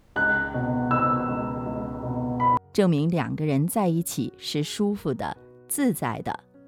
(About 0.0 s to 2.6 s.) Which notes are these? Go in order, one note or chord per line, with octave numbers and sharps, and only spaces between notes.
C#2 F#6
B2
B2 E6
C#2
C#2
B2
B5